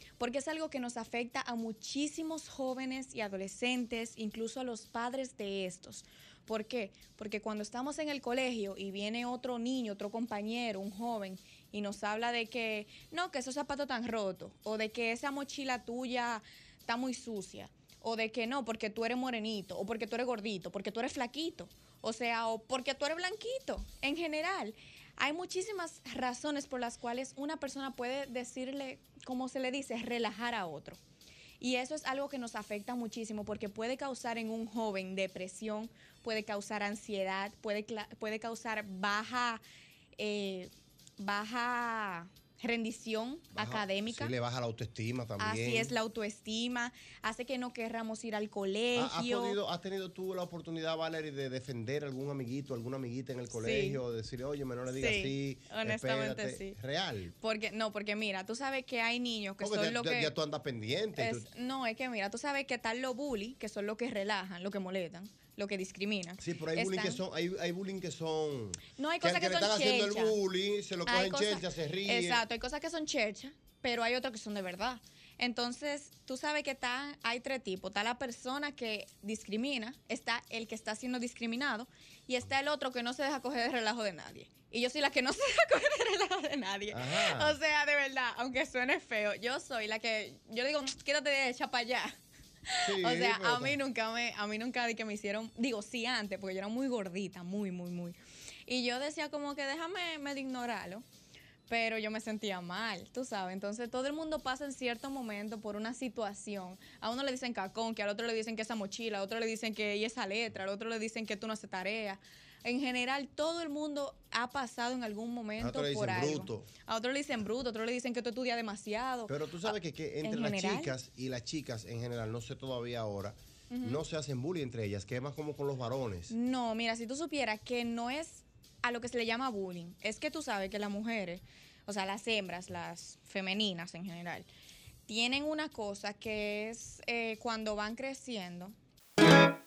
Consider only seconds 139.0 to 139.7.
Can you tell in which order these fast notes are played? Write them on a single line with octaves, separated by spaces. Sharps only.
G#3 E4 E3 A3 C#4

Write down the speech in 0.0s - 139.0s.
Porque es algo que nos afecta a muchísimos jóvenes y adolescentes, incluso a los padres de estos. ¿Por qué? Porque cuando estamos en el colegio y viene otro niño, otro compañero, un joven, y nos habla de que no, que esos zapatos están rotos, o de que esa mochila tuya está muy sucia, o de que no, porque tú eres morenito, o porque tú eres gordito, porque tú eres flaquito, o sea, o porque tú eres blanquito, en general. Hay muchísimas razones por las cuales una persona puede decirle, como se le dice, relajar a otro. Y eso es algo que nos afecta muchísimo porque puede causar en un joven depresión, puede causar ansiedad, puede, puede causar baja, eh, baja rendición académica. Sí, le baja la autoestima también. Así es, la autoestima, hace que no querramos ir al colegio. ¿Ha- ¿Has, podido- has tenido tú la oportunidad, Valerie, de defender a algún amiguito, alguna amiguita en el colegio? De decirle, oye, no le digas Sí, así. honestamente espérate"? sí. Real. Porque, no, porque mira, tú sabes que hay niños que Porque son ya, lo ya- que... ya tú andas pendiente. es- tú- no, es que mira, tú sabes que están los bully, que son los que relajan, los que molestan, los que discriminan. sí, pero hay bullying, que son, hay, hay bullying que son. No, hay cosas que, le son están haciendo chercha. el bullying, se lo cogen cosas- chelcha, se ríe. Exacto, hay cosas que son chercha, pero hay otras que son de verdad. Entonces, tú sabes que está, hay tres tipos. Está la persona que discrimina, está el que está siendo discriminado y está el otro que no se deja coger de relajo de nadie. Y yo soy la que no se deja coger de relajo de nadie. Ajá. O sea, de verdad, aunque suene feo, yo soy la que, yo digo, quédate de hecha para allá. Sí, o sea, a mí nunca me, a mí nunca de que me hicieron, digo, sí antes, porque yo era muy gordita, muy, muy, muy. Y yo decía como que déjame me de ignorarlo, pero yo me sentía mal, tú sabes. Entonces todo el mundo pasa en cierto momento por una situación. A uno le dicen cacón, que al otro le dicen que esa mochila, a otro le dicen que y esa letra, al otro le dicen que tú no haces tarea. En general, todo el mundo ha pasado en algún momento otro le por dicen algo. bruto. A otro le dicen bruto, a otro le dicen que tú estudias demasiado. Pero tú sabes que, que entre En las general. chicas y las chicas en general, no sé todavía ahora, no se hacen bullying entre ellas, que es más como con los varones. No, mira, si tú supieras que no es a lo que se le llama bullying, es que tú sabes que las mujeres, o sea, las hembras, las femeninas en general, tienen una cosa que es eh, cuando van creciendo.